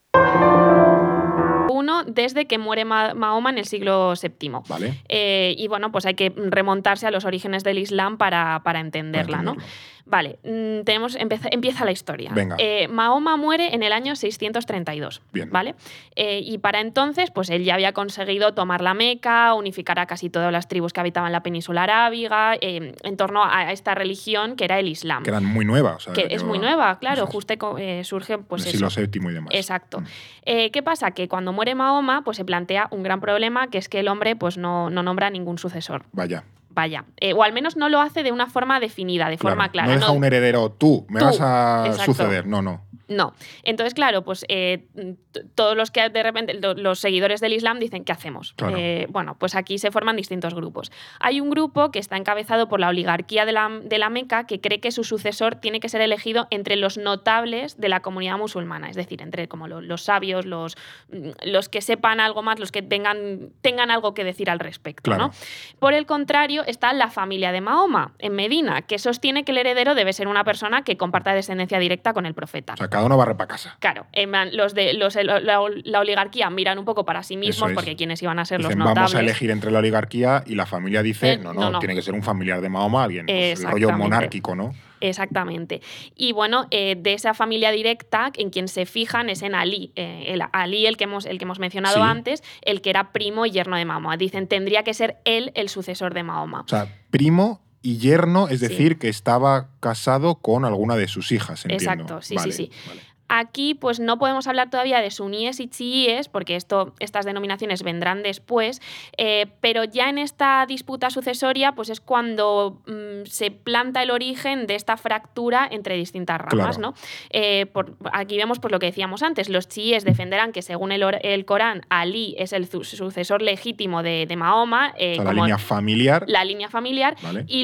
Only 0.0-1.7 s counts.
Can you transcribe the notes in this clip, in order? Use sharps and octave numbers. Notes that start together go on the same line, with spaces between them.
E2 C5
F3
D5
F3
E4
E2
E2
E2
E2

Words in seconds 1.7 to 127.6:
uno, desde que muere Mahoma en el siglo VII. Vale. Eh, y bueno, pues hay que remontarse a los orígenes del Islam para, entenderla, ¿no? Vale, mm, tenemos, empieza, la historia. Eh, Mahoma muere en el año 632. Bien. ¿Vale? y para entonces, pues él ya había conseguido tomar la Meca, unificar a casi todas las tribus que habitaban la península arábiga eh, en torno a esta religión que era el Islam. Que eran muy nuevas. que es muy nueva, claro, justo eh, surge pues el siglo VII y demás. Exacto. Mm. Eh, ¿Qué pasa? Que cuando muere Mahoma, pues se plantea un gran problema, que es que el hombre pues no, no nombra ningún sucesor. Vaya vaya. o al menos no lo hace de una forma definida, de forma clara. No deja un heredero, tú, me vas a suceder. No, no. No. Entonces, claro, pues eh, todos los que de repente, los seguidores del Islam dicen, ¿qué hacemos? Eh, bueno, pues aquí se forman distintos grupos. Hay un grupo que está encabezado por la oligarquía de la, de la Meca que cree que su sucesor tiene que ser elegido entre los notables de la comunidad musulmana, es decir, entre como los, sabios, los, los que sepan algo más, los que tengan, tengan algo que decir al respecto. ¿no? Por el contrario, está la familia de Mahoma en Medina, que sostiene que el heredero debe ser una persona que comparta descendencia directa con el profeta cada uno barre para casa. Claro, los de los, la, oligarquía miran un poco para sí mismos porque quienes iban a ser los notables. Vamos a elegir entre la oligarquía y la familia dice, eh, no, no, tiene que ser un familiar de Mahoma, alguien, pues, el rollo monárquico, ¿no? Exactamente. Y bueno, eh, de esa familia directa, en quien se fijan es en Ali, eh, el Ali, el que hemos, el que hemos mencionado antes, el que era primo y yerno de Mahoma. Dicen, tendría que ser él el sucesor de Mahoma. O sea, primo y yerno, es decir, que estaba casado con alguna de sus hijas. Entiendo. Exacto, sí, sí, sí. Aquí pues no podemos hablar todavía de suníes y chiíes, porque esto, estas denominaciones vendrán después, eh, pero ya en esta disputa sucesoria pues es cuando mm, se planta el origen de esta fractura entre distintas ramas. ¿no? Eh, aquí vemos pues, lo que decíamos antes, los chiíes defenderán que según el, el Corán, Ali es el sucesor legítimo de, Mahoma. Eh, la línea familiar. La línea familiar. Y